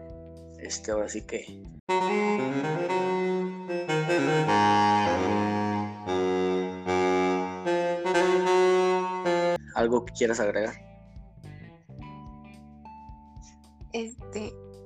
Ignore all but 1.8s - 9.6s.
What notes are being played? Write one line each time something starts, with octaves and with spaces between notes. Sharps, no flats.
F#3
F#3
G#3
C3
C#3
D#3
F3
F#3
F3
D#3
F3
C#3
D#3
G#2
F2
F#2
G#2
F#2
F#2
F3
F#3
F3
F#3
F#3
F3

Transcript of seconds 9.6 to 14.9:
algo que quieras agregar. Este,